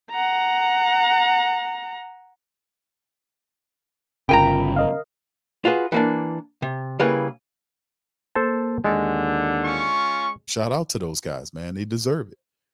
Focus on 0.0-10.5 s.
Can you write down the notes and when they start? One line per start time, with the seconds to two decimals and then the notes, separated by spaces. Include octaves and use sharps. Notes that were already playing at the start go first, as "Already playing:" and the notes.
0.11 F#5 A#5
4.29 G1 C#3 F4 A#4 G5 G#5 A#5 B5
4.76 A#4 D#5 F5
5.65 F4 F#4 G#4 B4
5.92 E3 A#3 D4
6.62 C3
6.99 C#3 G3 A#3 E4 G#4 B4
8.35 A#3 A4 C5 A5
8.84 D#2 D3 G#3
9.65 C#4 F4 C#6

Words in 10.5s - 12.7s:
Shout out to those guys, man. They deserve it.